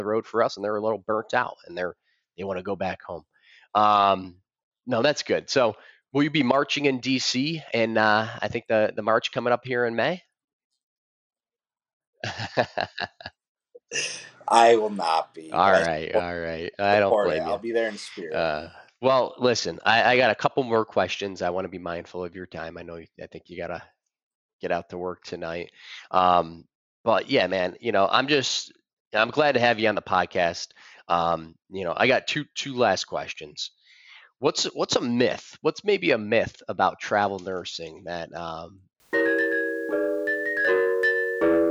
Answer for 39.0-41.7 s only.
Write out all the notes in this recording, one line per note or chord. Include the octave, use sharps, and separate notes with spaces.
E4 G4 A#4 C#5 A#6
G#6
A6
G#6
D#4 G#4 B4 D5
A6
A#6
G#6
F#4 A#4 C#5 A6
A6
E4 G#4 B4 D5